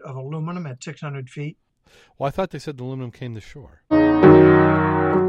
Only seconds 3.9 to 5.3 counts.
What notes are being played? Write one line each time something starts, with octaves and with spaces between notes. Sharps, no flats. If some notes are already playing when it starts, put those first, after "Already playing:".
Already playing: E2 C#3 D#4
F#2 D#3 F#3
F#3